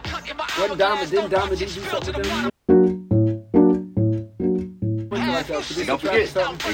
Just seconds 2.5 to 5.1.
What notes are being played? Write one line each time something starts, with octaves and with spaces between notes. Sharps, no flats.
F#3 A#3 D4 F#4
A2
F#3 A#3 D4 F#4
A2
F#3 A#3 D4 F#4
A2